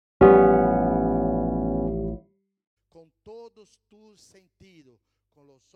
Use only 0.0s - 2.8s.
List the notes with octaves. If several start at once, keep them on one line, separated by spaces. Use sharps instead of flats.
A1 F3 G3 B3 C#4